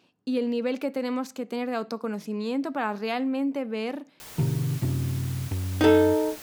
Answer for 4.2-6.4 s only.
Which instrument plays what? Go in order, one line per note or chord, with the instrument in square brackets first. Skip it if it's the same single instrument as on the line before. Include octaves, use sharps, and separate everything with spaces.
[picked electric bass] A2 C3 D#3
F#2 C3
F#2
[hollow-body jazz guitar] D#4 A4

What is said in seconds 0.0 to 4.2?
y el nivel que tenemos que tener de autoconocimiento para realmente ver